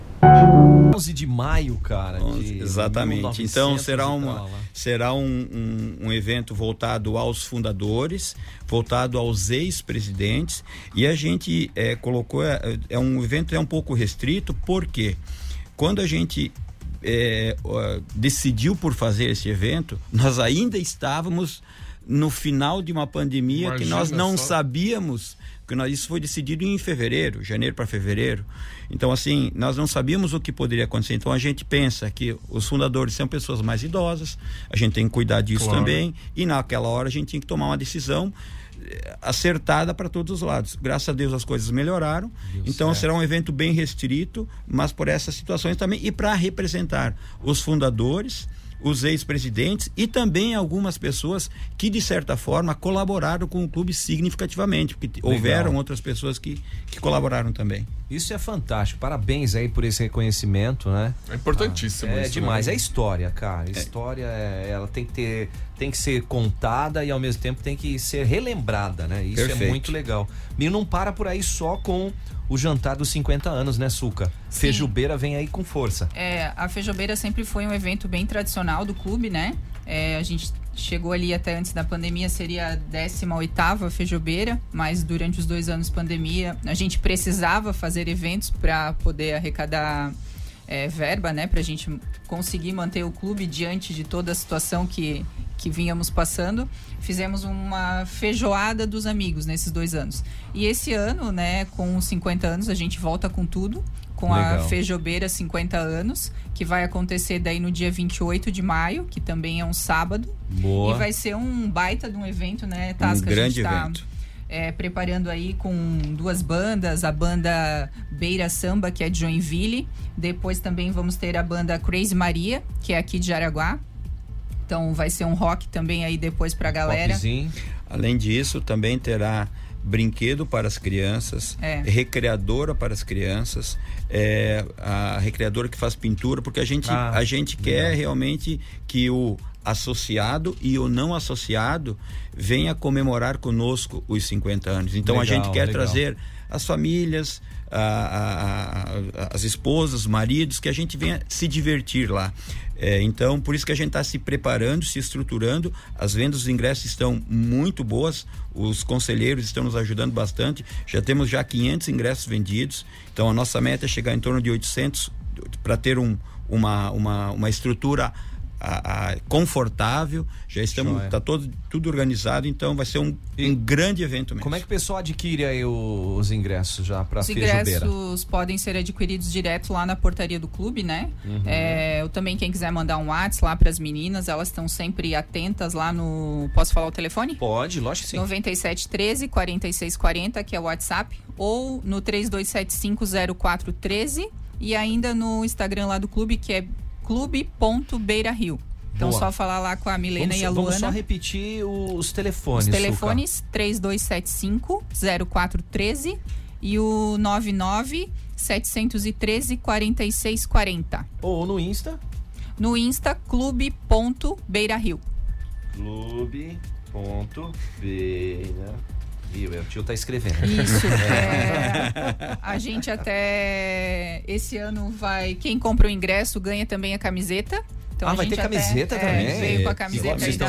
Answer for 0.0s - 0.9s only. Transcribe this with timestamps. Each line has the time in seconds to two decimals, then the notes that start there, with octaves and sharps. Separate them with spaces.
0.23 D2 F#5
0.39 F3
0.54 D3